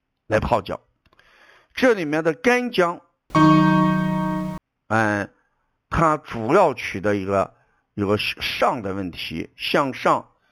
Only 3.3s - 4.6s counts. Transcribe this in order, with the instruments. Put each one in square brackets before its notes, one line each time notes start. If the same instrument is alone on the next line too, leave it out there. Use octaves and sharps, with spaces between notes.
[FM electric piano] D#3 F#3 [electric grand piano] D#4 C#6